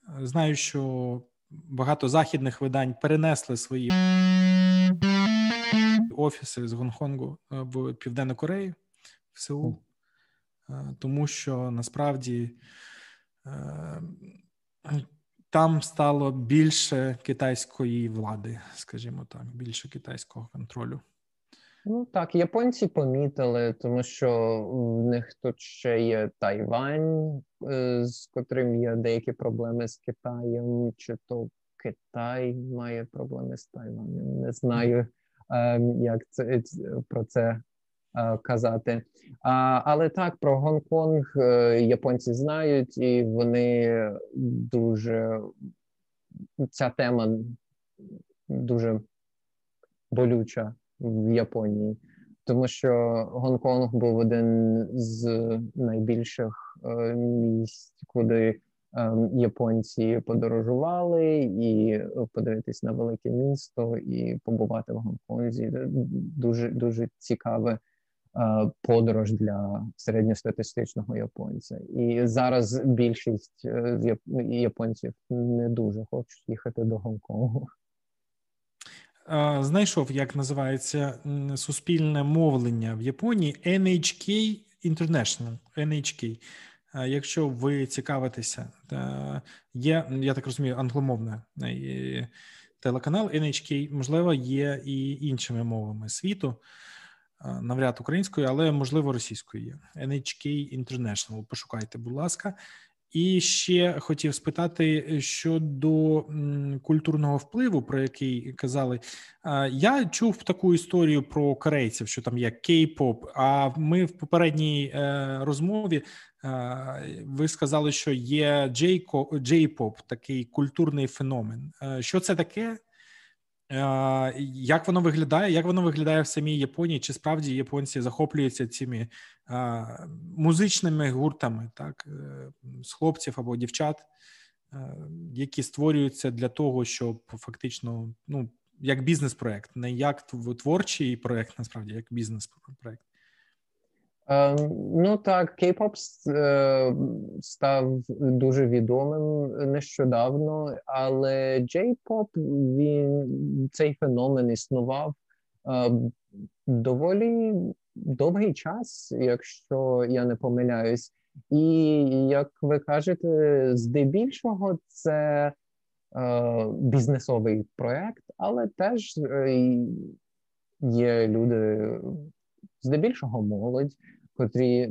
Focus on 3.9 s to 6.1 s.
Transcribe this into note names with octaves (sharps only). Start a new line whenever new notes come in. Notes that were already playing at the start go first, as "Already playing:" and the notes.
Already playing: F#3
G3
A3
A#3
A3